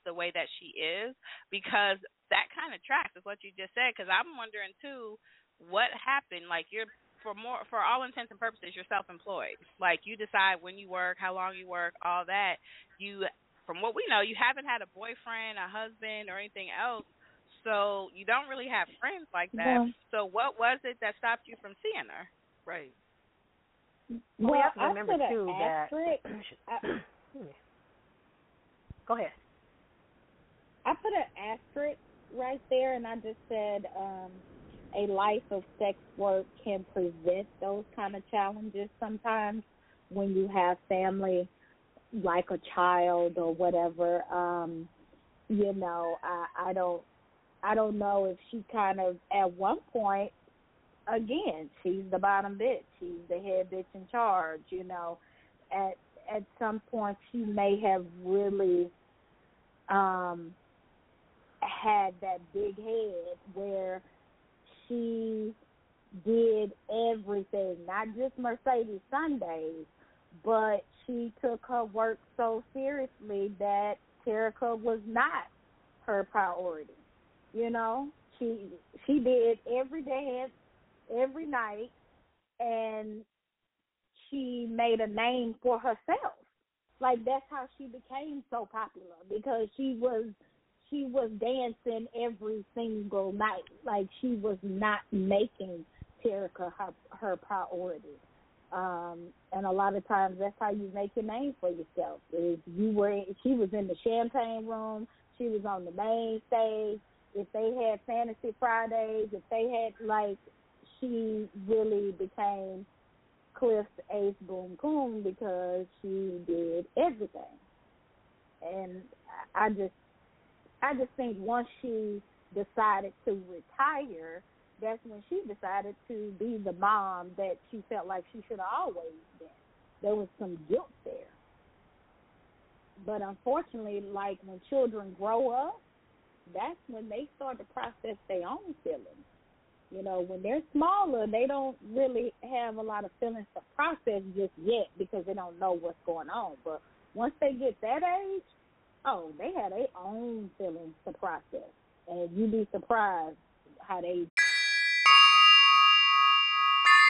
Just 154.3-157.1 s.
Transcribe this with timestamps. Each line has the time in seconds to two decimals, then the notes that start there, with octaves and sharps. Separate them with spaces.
154.37 G#6 B6 D7
155.06 C#6 D#6 C#7 D7 F7
156.85 C#6 D#6 A6 C7